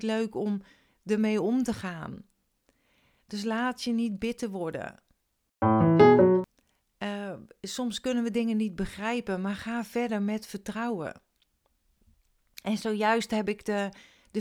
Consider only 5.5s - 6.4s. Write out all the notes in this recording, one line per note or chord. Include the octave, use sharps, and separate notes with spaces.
A2
E3
B2 G#4
F#3